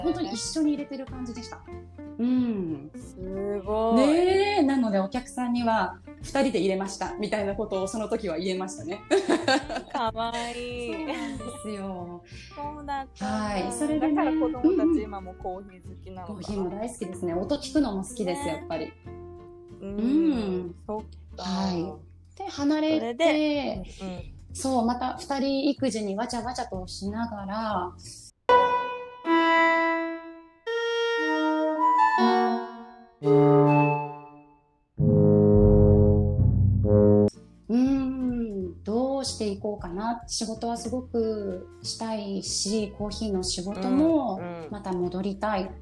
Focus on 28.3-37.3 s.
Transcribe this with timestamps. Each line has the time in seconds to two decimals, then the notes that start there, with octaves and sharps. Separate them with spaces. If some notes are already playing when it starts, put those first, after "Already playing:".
28.49 B4
29.26 E4
30.67 A#4
31.19 D#4
31.78 B5
31.98 A5
32.18 A#3 F#4
33.24 D3 G#4
33.66 A5
35.00 G#2 D#3 A#3
35.54 F#1
36.37 B1 G2 B2
36.84 G#2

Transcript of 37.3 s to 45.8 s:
うーん、どうしていこうかな。仕事はすごくしたいし、コーヒーの仕事もうんうんまた戻りたい。